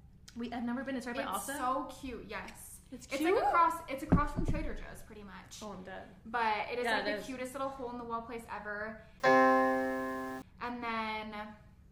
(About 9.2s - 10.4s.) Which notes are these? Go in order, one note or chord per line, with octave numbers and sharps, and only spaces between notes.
C3 C4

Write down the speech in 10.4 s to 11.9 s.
And then